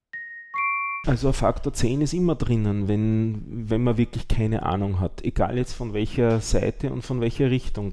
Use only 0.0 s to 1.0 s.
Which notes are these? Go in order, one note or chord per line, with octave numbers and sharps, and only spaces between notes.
A#6
C#6 C7 D7